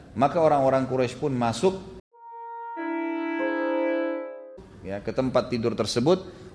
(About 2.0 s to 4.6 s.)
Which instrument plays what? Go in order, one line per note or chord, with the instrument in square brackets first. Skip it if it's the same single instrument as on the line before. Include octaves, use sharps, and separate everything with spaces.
[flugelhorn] A#4
[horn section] D4 E4
[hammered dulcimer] G#4 C5